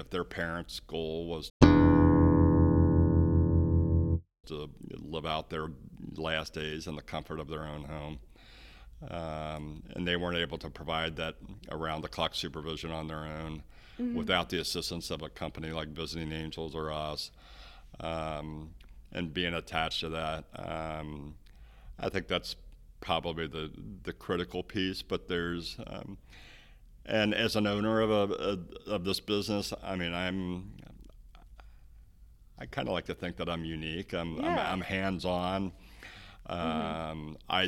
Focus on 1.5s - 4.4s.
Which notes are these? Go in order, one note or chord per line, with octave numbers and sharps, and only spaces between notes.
F1 E2 D4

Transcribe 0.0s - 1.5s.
if their parents' goal was